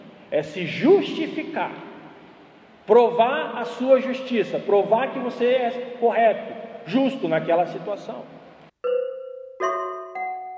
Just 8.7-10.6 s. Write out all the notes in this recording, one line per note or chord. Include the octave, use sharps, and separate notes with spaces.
B4 C5
F#4 A4 C#5 E5 C6 C#6
F#5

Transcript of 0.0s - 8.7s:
é se justificar, provar a sua justiça, provar que você é correto, justo naquela situação.